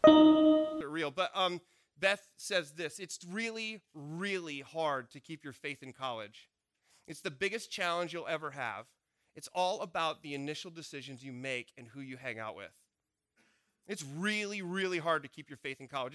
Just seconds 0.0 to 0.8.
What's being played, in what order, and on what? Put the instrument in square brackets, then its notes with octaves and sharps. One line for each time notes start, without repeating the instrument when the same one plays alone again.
[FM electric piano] D#4 D#5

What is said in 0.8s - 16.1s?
are real. But um, Beth says this it's really, really hard to keep your faith in college. It's the biggest challenge you'll ever have. It's all about the initial decisions you make and who you hang out with. It's really, really hard to keep your faith in college.